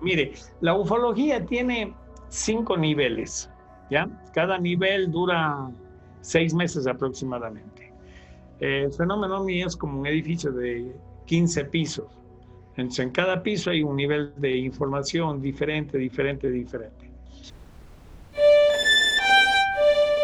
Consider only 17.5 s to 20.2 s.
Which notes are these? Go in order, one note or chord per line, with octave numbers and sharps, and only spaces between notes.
D5
A6
G5
D5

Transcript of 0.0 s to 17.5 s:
Mire, la ufología tiene cinco niveles, ¿ya? Cada nivel dura seis meses aproximadamente. El fenómeno mío es como un edificio de 15 pisos. Entonces, en cada piso hay un nivel de información diferente, diferente, diferente.